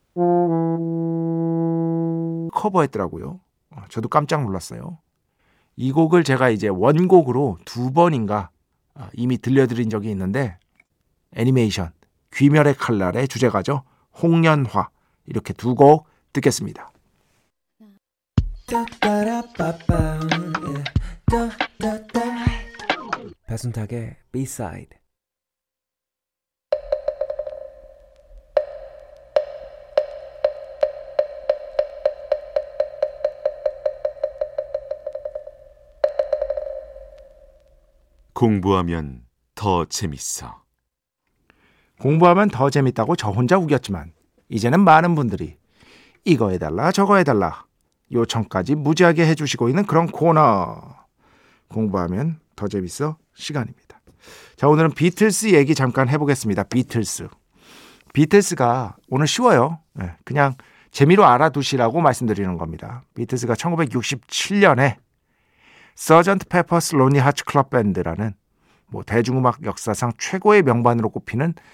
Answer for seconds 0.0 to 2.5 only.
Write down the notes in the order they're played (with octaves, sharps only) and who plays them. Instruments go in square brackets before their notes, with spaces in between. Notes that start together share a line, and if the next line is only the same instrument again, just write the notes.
[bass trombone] F3
E3
E3